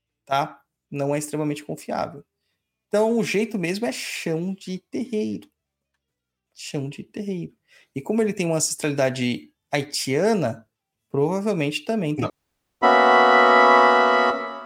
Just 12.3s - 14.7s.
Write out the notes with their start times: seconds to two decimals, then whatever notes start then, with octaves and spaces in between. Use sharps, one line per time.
12.82 A#3 B3 C#4 F#4 E5 B5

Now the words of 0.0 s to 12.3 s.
tá? Não é extremamente confiável. Então, o jeito mesmo é chão de terreiro. Chão de terreiro. E como ele tem uma ancestralidade haitiana, provavelmente também tem Não.